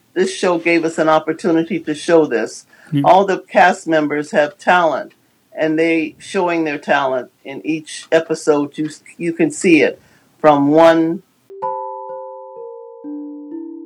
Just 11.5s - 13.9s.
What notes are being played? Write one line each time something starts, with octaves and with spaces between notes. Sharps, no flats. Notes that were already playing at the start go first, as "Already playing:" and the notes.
Already playing: G4
C5 A5 B5
C5
A#4
D4
E4